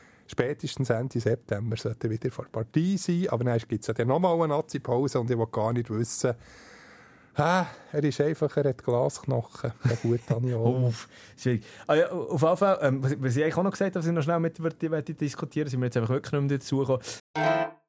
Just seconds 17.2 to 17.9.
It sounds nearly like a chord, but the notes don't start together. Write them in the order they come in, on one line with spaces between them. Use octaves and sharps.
D#3 A3 A#3 F3 E4